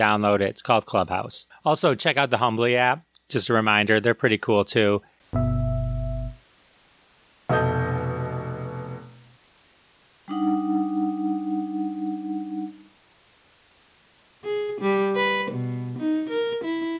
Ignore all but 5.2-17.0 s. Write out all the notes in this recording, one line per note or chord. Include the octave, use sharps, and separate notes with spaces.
G1 B2 E5
F1 B2 A4 D#5 D#6 G6
G3 D4 D#4 F#5
G#4
G3
B4
B2
D#4
A#4
E4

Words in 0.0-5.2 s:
Download it. It's called clubhouse. Also check out the humbly app. Just a reminder they're pretty cool too.